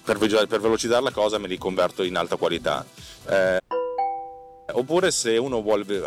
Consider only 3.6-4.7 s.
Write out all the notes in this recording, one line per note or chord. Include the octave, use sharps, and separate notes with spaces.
E4 B4 B5
G5